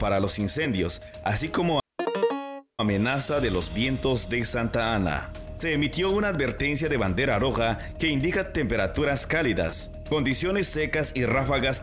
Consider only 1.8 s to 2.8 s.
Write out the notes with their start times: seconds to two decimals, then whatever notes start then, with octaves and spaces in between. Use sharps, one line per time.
1.99 F4
2.07 A#4
2.15 G3
2.22 A#4
2.30 C#4